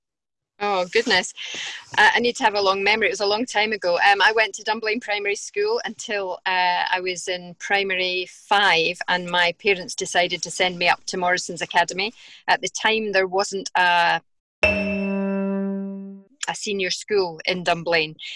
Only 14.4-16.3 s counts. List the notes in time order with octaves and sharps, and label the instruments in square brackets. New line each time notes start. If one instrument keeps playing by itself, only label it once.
[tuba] G3 [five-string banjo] D#5 [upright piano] E7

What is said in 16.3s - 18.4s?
a senior school in Dunblane.